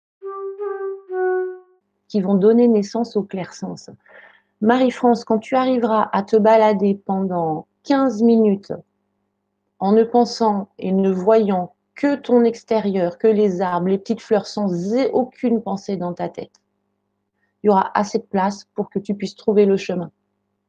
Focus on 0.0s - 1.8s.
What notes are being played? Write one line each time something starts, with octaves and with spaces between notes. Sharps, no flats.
G4
G#4
G4
F#4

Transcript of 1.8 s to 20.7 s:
qui vont donner naissance au clair-sens. Marie-France, quand tu arriveras à te balader pendant 15 minutes en ne pensant et ne voyant que ton extérieur, que les arbres, les petites fleurs, sans aucune pensée dans ta tête, il y aura assez de place pour que tu puisses trouver le chemin